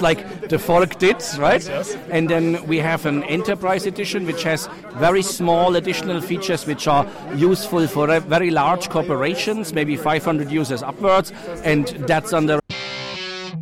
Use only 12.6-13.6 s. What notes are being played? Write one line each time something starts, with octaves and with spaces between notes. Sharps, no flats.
G3 C5
F#3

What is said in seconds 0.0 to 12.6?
like the fork did, right? Yes. And then we have an Enterprise Edition, which has very small additional features, which are useful for very large corporations, maybe 500 users upwards, and that's under